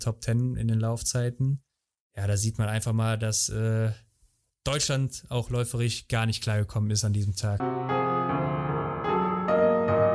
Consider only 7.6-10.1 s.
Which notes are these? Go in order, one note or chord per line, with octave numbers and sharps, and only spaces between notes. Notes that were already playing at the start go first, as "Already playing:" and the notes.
Already playing: C3 F#4
F3 G#4
D2
E1
G#4
F#3 A4
A#3 D#5
A#2 D#5